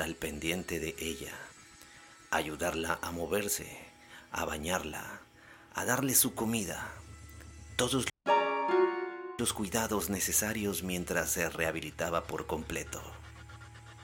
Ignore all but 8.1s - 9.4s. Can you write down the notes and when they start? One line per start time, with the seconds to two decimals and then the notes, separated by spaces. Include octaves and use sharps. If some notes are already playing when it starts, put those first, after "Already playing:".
8.26 C#4 G#4 D5 A#5
8.68 F4 F#4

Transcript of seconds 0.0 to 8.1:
al pendiente de ella, ayudarla a moverse, a bañarla, a darle su comida, todos